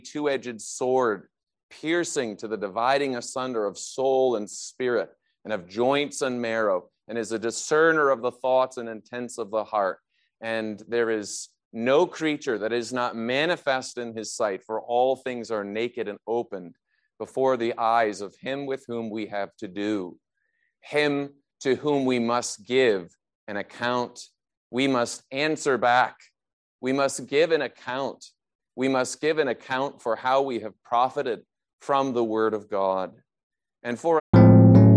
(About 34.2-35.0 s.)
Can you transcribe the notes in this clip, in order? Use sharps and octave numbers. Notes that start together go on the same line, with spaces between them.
A2 F3 G#3 C4
A2 F#3 A3 C#4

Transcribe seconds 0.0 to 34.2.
two edged sword, piercing to the dividing asunder of soul and spirit and of joints and marrow, and is a discerner of the thoughts and intents of the heart. And there is no creature that is not manifest in his sight, for all things are naked and opened before the eyes of him with whom we have to do, him to whom we must give an account. We must answer back. We must give an account. We must give an account for how we have profited from the word of God. And for